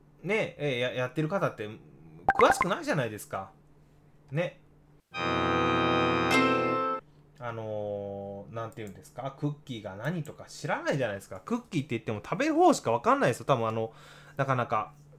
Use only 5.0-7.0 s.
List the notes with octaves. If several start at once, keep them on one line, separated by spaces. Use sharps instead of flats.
F2 B2 E3 G5 D#6
C4 A4 C5